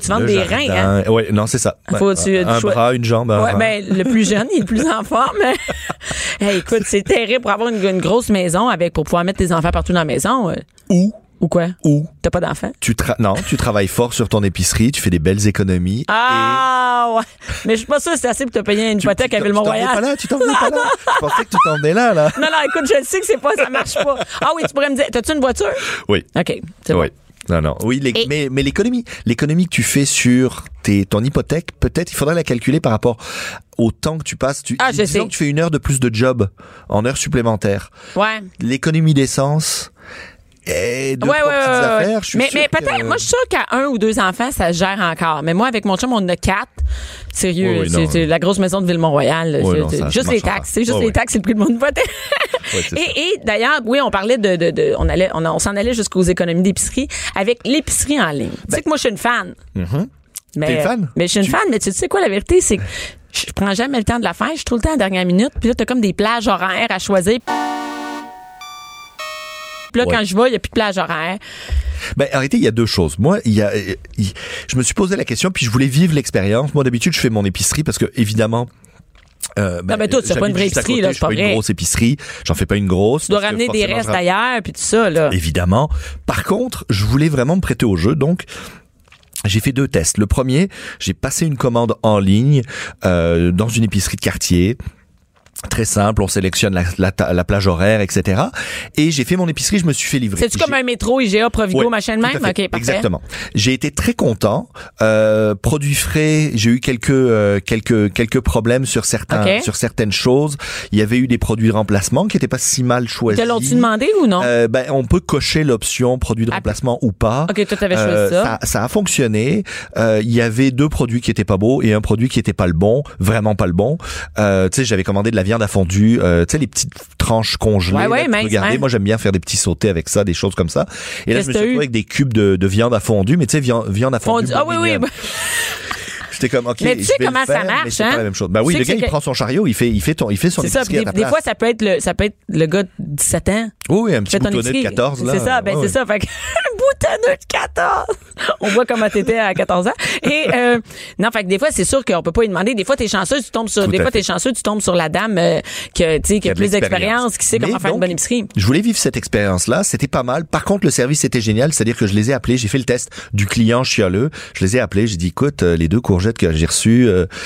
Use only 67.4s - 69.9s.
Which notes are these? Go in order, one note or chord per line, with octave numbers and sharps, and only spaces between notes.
A#3 D4 F#4 F#5 A5 A#5
D6
D#5 C#6 E6